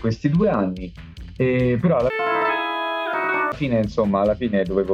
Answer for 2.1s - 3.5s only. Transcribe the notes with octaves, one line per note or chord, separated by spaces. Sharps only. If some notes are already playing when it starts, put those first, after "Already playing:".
Already playing: A4
F4
E4
D#4
E4 A4
G#4
F4
D#4 F#4
D#4
D4 F#4